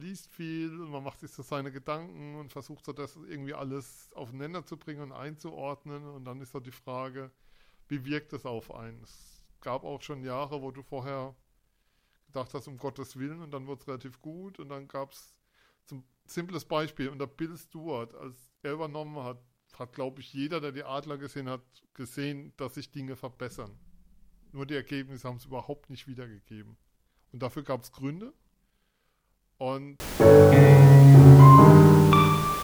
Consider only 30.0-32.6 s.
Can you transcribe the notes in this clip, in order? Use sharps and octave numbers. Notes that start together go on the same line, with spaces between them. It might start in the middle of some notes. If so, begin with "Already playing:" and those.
G1 A4 C#5
C#3
F1 F#4
B5 C6
G2 D#3 G#3
D6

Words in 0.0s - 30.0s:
liest viel und man macht sich so seine Gedanken und versucht so das irgendwie alles aufeinander zu bringen und einzuordnen und dann ist so die Frage, wie wirkt es auf einen? Es gab auch schon Jahre, wo du vorher gedacht hast, um Gottes Willen und dann wurde es relativ gut und dann gab es zum simples Beispiel unter Bill Stewart, als er übernommen hat, hat glaube ich jeder, der die Adler gesehen hat, gesehen, dass sich Dinge verbessern. Nur die Ergebnisse haben es überhaupt nicht wiedergegeben. Und dafür gab es Gründe. Und